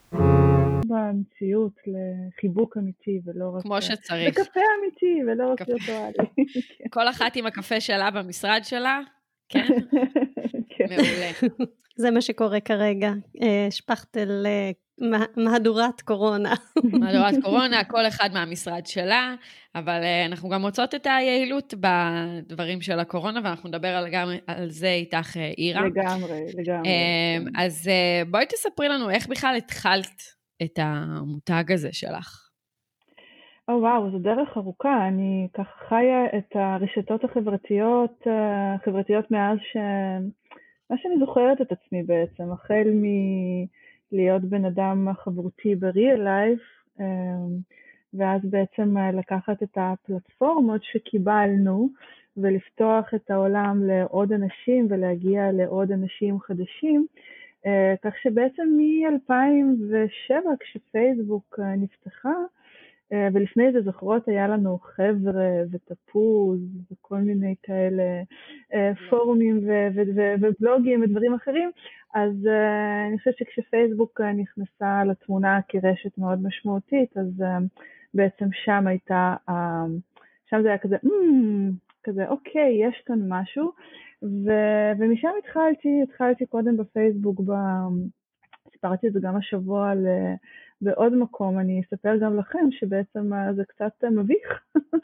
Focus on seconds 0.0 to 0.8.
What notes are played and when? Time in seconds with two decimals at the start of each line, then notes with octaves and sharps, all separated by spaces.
0.13 F2 C#3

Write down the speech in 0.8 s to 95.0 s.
במציאות לחיבוק אמיתי, ולא רק... כמו אה, שצריך. בקפה אמיתי, ולא רק. וירטואלי. כל אחת עם הקפה שלה במשרד שלה, כן? מעולה. זה מה שקורה כרגע, אה, שפכטל אה, מה- מהדורת קורונה. מהדורת קורונה, כל אחד מהמשרד שלה, אבל אה, אנחנו גם מוצאות את היעילות בדברים של הקורונה, ואנחנו נדבר על, גם על זה איתך, אירה. לגמרי, לגמרי. אה, אז בואי תספרי לנו איך בכלל התחלת את המותג הזה שלך. או וואו, זו דרך ארוכה. אני ככה חיה את הרשתות החברתיות, החברתיות מאז ש... מה שאני זוכרת את עצמי בעצם, החל מלהיות בן אדם חברותי ב-real life, אה, ואז בעצם אה, לקחת את הפלטפורמות שקיבלנו ולפתוח את העולם לעוד אנשים ולהגיע לעוד אנשים חדשים. אה, כך שבעצם מ-2007 כשפייסבוק אה, נפתחה, ולפני זה זוכרות היה לנו חבר'ה ותפוז וכל מיני כאלה אה, פורומים ו- ו- ובלוגים ודברים אחרים, אז אה, אני חושבת שכשפייסבוק אה, נכנסה לתמונה כרשת מאוד משמעותית, אז אה, בעצם שם הייתה, אה, שם זה היה כזה, "מ, כזה אוקיי, יש כאן משהו, ו- ומשם התחלתי, התחלתי קודם בפייסבוק, ב- סיפרתי את זה גם השבוע ל... בעוד מקום, אני אספר גם לכם שבעצם אה, זה קצת אה, מביך,